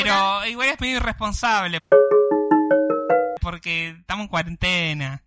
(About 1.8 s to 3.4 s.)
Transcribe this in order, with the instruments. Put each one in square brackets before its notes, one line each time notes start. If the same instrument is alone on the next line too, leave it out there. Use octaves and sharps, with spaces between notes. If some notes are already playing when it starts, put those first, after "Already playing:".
[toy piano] G#4 C#5
G#4
D#4
D#4
C#5
A#4
B4 F5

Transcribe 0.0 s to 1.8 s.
Pero igual es medio irresponsable